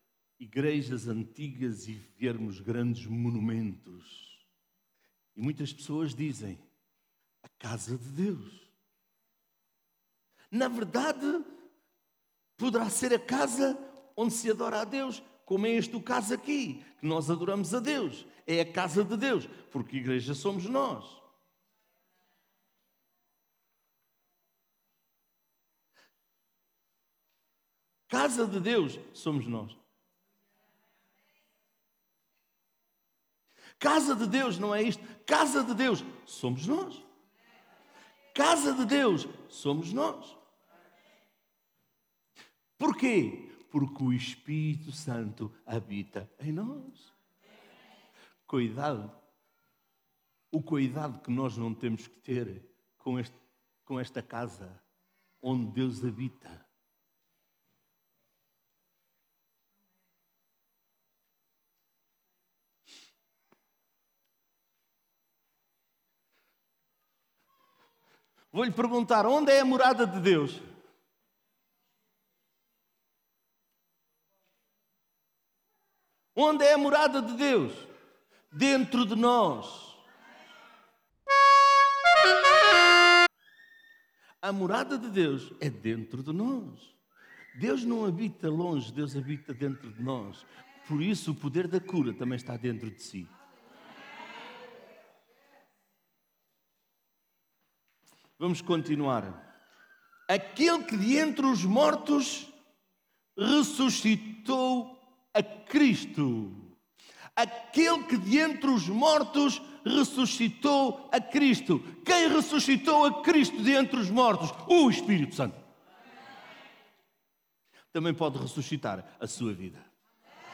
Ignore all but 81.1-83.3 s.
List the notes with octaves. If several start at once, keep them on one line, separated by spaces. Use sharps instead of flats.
C#5
F5
D#5
F#4
C#5
D#5
G#4
F4